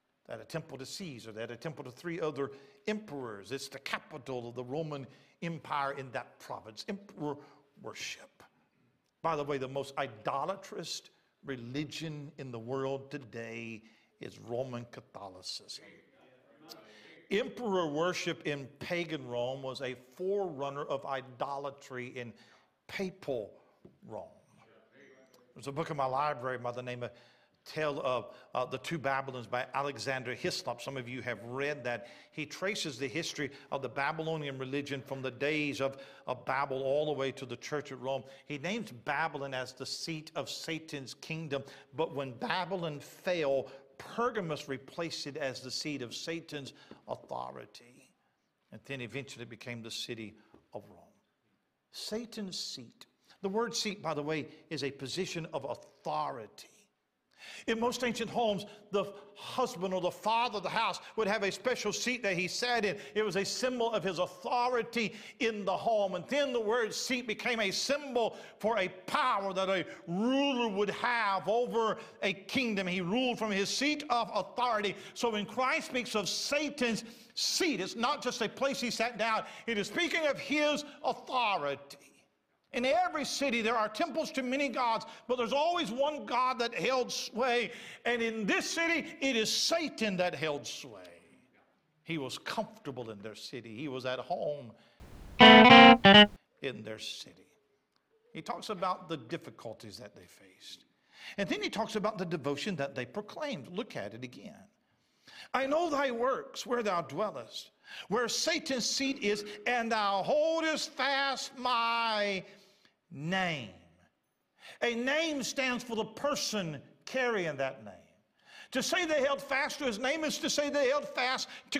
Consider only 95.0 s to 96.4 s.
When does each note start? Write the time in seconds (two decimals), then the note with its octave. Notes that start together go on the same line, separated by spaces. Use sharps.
95.41 A3 B3
95.64 B3
95.70 A#3 C4
96.05 G3
96.14 G#3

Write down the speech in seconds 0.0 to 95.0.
They had a temple to Caesar, they had a temple to three other emperors. It's the capital of the Roman Empire in that province, emperor worship. By the way, the most idolatrous religion in the world today is Roman Catholicism. Emperor worship in pagan Rome was a forerunner of idolatry in papal Rome. There's a book in my library by the name of Tale of uh, the Two Babylons by Alexander Hislop. Some of you have read that. He traces the history of the Babylonian religion from the days of, of Babel all the way to the church at Rome. He names Babylon as the seat of Satan's kingdom. But when Babylon fell, Pergamos replaced it as the seat of Satan's authority. And then eventually became the city of Rome. Satan's seat. The word seat, by the way, is a position of authority. In most ancient homes, the husband or the father of the house would have a special seat that he sat in. It was a symbol of his authority in the home. And then the word seat became a symbol for a power that a ruler would have over a kingdom. He ruled from his seat of authority. So when Christ speaks of Satan's seat, it's not just a place he sat down, it is speaking of his authority. In every city, there are temples to many gods, but there's always one God that held sway. And in this city, it is Satan that held sway. He was comfortable in their city, he was at home